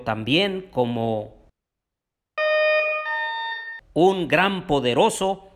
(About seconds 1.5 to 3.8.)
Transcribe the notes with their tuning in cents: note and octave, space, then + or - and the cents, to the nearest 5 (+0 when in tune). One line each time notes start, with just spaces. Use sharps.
D#5 -20
A#5 -40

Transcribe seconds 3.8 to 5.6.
un gran poderoso